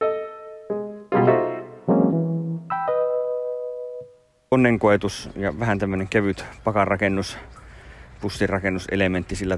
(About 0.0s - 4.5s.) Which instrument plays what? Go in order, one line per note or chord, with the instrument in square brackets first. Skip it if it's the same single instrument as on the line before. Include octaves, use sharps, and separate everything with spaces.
[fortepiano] A4 D#5
G#3
B2 G3 G#3 F4
D#4 F4 F#4 A4 C5 E5
[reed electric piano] E3 F#3 G#3 A#3 C4 C#4
E3
G5 B5 E6
B4 D#5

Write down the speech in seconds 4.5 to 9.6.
onnenkoetus ja vähän tämmönen kevyt pakanrakennus pussirakennuselementti sillä